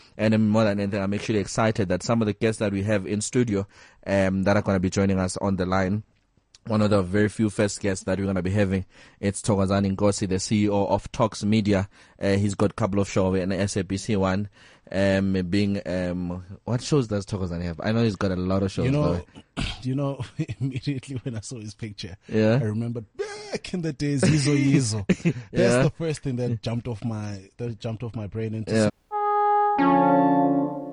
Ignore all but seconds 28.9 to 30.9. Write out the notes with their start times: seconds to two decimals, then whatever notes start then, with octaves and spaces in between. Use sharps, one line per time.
29.13 G#4
29.78 D3 F3 C#4 A5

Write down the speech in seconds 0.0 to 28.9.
And um, more than anything, I'm actually excited that some of the guests that we have in studio um, that are going to be joining us on the line one of the very few first guests that we're going to be having. It's Thokozani Nkosi, the CEO of Talks Media. Uh, he's got a couple of shows in SABC one. Um, being, um, what shows does Thokozani have? I know he's got a lot of shows. You know, you know, immediately when I saw his picture, Yeah. I remembered back in the days, Yizo Yizo. That's Yeah. the first thing that jumped off my that jumped off my brain, and to Yeah.